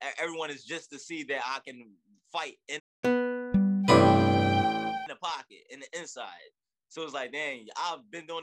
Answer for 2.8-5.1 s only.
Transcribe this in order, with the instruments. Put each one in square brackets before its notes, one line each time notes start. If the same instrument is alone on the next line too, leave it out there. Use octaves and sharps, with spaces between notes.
[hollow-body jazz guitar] B3
[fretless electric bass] G3
[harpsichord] A1 D4 B4 [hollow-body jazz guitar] G2 C3 [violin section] G5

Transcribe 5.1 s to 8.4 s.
the pocket, in the inside. So it's like, dang, I've been doing